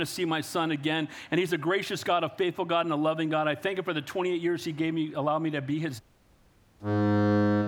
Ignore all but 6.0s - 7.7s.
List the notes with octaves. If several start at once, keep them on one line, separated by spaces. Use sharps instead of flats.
G#2